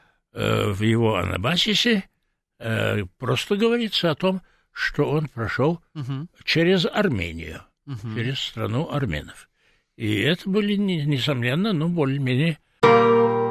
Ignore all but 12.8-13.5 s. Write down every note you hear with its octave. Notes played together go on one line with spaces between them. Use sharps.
A#2 G3 A#3 A#4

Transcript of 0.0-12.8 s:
э, в его Анабасисе э, просто говорится о том, что он прошел угу. через Армению угу. через страну арменов. И это были, несомненно, ну, более-менее